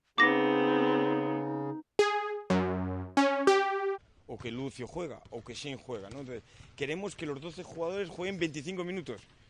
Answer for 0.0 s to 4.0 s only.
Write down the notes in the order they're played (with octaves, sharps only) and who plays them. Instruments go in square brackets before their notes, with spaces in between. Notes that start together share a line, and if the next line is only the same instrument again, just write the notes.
[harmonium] C#3 [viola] B3 C4 [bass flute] D#4 [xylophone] D6 A#6
[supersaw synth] G#4
F#2
C#4
G4